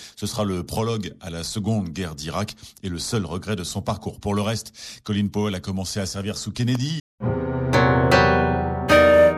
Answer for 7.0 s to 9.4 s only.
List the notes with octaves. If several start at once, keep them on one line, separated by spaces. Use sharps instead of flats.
E2 C3
A#2 F#3
F#3 G3 B4
E2 D#4 A#4 D5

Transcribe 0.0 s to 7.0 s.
Ce sera le prologue à la seconde guerre d'Irak et le seul regret de son parcours. Pour le reste, Colin Powell a commencé à servir sous Kennedy.